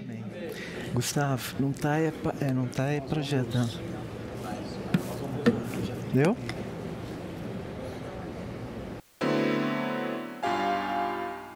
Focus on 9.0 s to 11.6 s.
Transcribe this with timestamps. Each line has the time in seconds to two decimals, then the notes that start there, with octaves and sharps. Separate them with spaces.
9.21 D3 F#3 A3 B3 C4 E4
10.43 B1 G2 F4 G4 F5 G#5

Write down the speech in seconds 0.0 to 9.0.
Amém. Gustavo, não está é, é, não tá é projetando. Deu?